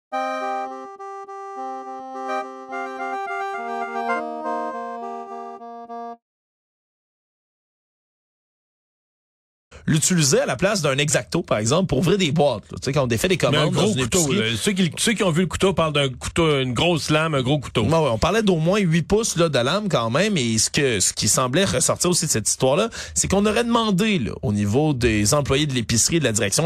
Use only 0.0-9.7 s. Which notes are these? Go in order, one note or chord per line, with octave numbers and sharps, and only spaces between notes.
C4 D#5 G5
G4
G4
G4
G4
C4
C4
G4
D#5 G5
C4
G4 F5
G5
G4 F5
G5
G4 F5
G5
A#3 F5
G5
F5
A#3
G5
C5 F5
D#4
A#3 C5
A#3
G4
A#3
A#3
A#3